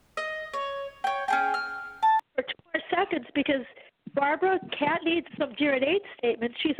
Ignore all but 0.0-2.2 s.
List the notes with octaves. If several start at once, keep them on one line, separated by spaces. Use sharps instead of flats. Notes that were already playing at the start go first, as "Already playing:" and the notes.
D#5
C#5
C#5 G5
C#4 G#4 G5
F6
A5